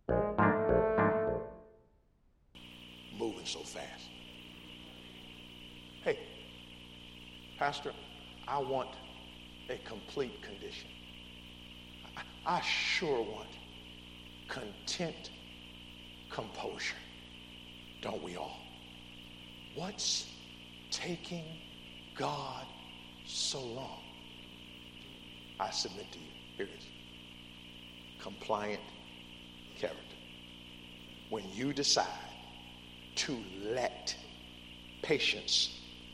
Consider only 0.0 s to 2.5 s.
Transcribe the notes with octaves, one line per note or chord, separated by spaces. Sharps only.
A#1 G#3
G#2 F3 A3 A#3 D4
A#1
G#2 F3 A#3 D4
A#1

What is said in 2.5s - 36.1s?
moving so fast. Hey, Pastor, I want a complete condition. I, I sure want content composure. Don't we all? What's taking God so long? I submit to you. Here it is compliant character. When you decide to let patience